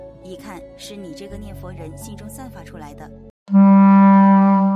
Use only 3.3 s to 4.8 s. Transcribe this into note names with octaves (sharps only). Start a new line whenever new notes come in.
G3